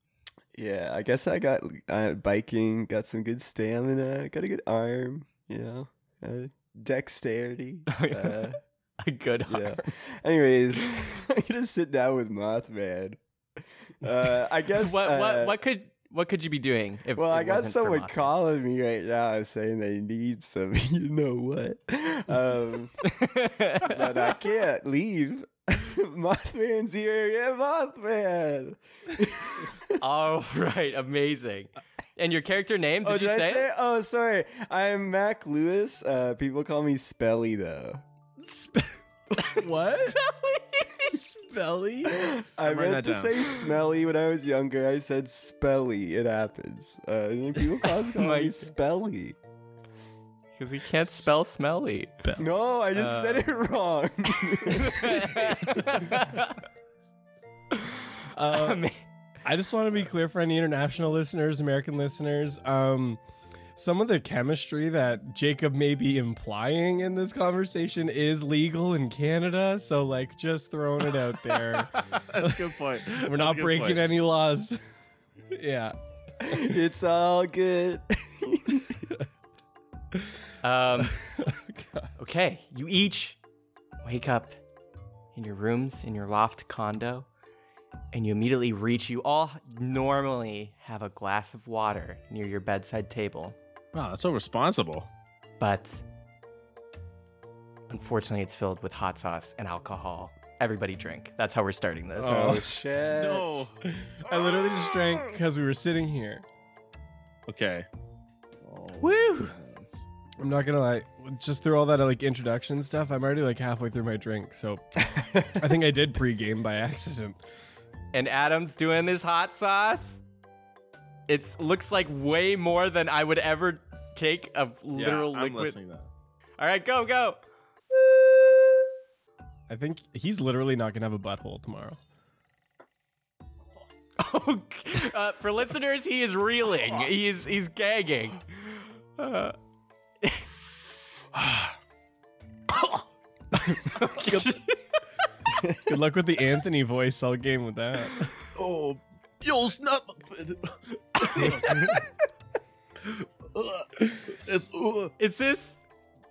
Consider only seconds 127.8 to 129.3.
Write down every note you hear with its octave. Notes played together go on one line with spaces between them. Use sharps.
C5